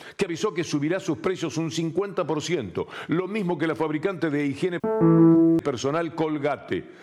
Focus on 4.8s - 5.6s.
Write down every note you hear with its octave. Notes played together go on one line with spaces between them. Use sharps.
A3
E3
E4
E3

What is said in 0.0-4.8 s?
que avisó que subirá sus precios un 50%, lo mismo que la fabricante de higiene